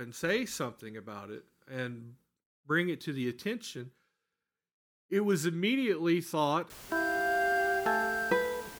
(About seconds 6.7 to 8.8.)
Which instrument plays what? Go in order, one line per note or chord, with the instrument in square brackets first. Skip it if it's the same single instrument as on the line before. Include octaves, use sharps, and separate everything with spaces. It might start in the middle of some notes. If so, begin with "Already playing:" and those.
[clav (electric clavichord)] E4 [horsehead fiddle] G4 F5 [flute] G6
[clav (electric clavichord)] A3 A4 G#5 [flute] G6
[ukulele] B4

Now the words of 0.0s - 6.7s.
and say something about it and bring it to the attention, it was immediately thought